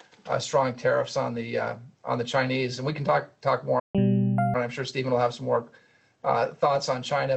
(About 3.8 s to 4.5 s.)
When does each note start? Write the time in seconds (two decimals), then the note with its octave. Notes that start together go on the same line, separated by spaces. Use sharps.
3.95 B2 G3
4.38 F5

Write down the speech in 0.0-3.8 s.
uh, strong tariffs on the uh, on the Chinese, and we can talk talk more.